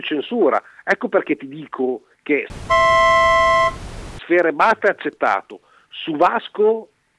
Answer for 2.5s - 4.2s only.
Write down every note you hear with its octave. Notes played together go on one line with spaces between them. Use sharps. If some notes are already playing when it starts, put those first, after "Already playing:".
E5 C6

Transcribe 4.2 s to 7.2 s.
Sfere Bata è accettato. Su Vasco